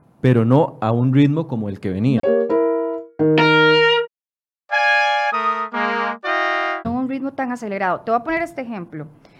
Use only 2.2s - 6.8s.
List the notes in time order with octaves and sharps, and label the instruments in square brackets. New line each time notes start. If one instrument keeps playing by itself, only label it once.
[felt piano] A#3 G4 C#5
E4 A#4
D#3
[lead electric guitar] A#4
[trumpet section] D5 F5 G#5
A3 A#4 D#6
G#3 A#3
E4 F#4 D#5 F5 G5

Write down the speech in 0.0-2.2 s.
pero no a un ritmo como el que venía.